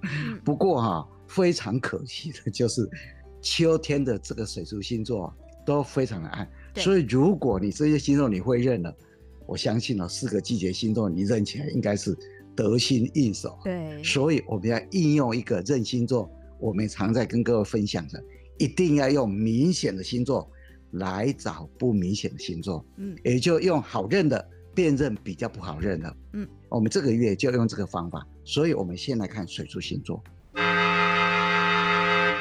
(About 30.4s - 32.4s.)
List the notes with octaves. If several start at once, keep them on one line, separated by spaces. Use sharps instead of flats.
G2 F3 G#4 C5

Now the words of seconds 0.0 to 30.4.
哦、不过哈、啊，非常可惜的就是，秋天的这个水族星座都非常的暗。所以如果你这些星座你会认了，我相信呢、哦，四个季节星座你认起来应该是得心应手。对，所以我们要应用一个认星座，我们常在跟各位分享的，一定要用明显的星座来找不明显的星座。嗯，也就用好认的。辨认比较不好认了，嗯，我们这个月就用这个方法，所以我们先来看水柱星座